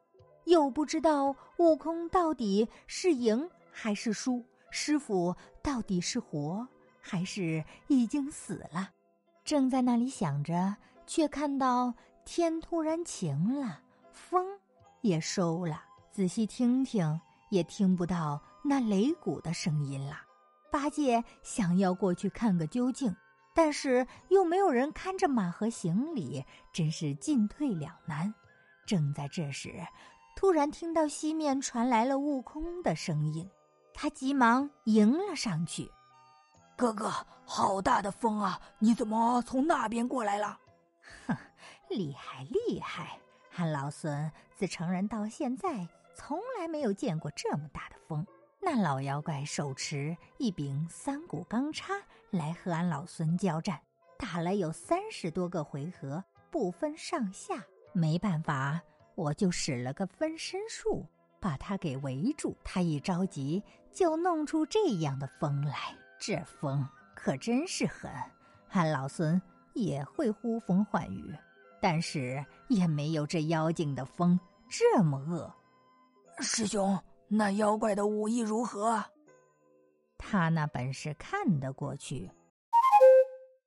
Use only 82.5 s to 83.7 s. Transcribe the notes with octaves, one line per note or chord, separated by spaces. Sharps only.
A#5
C6
G#5
C5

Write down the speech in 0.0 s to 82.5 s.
又不知道悟空到底是赢还是输，师傅到底是活还是已经死了？正在那里想着，却看到天突然晴了，风也收了。仔细听听，也听不到那擂鼓的声音了。八戒想要过去看个究竟，但是又没有人看着马和行李，真是进退两难。正在这时。突然听到西面传来了悟空的声音，他急忙迎了上去：“哥哥，好大的风啊！你怎么从那边过来了？”“哼，厉害厉害！俺老孙自成人到现在，从来没有见过这么大的风。那老妖怪手持一柄三股钢叉来和俺老孙交战，打了有三十多个回合，不分上下。没办法。”我就使了个分身术，把他给围住。他一着急，就弄出这样的风来。这风可真是狠，俺老孙也会呼风唤雨，但是也没有这妖精的风这么恶。师兄，那妖怪的武艺如何？他那本事看得过去，